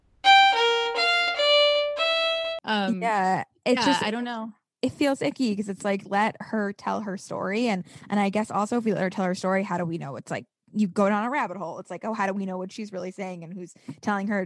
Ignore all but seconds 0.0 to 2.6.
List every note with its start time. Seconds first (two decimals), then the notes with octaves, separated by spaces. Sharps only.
0.24 G5
0.54 A#4
0.96 F5
1.36 D5
1.97 E5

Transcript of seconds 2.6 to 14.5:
Um yeah it's yeah, just i don't know. it feels icky because it's like let her tell her story and and i guess also if we let her tell her story how do we know? It's like you go down a rabbit hole. It's like oh how do we know what she's really saying and who's telling her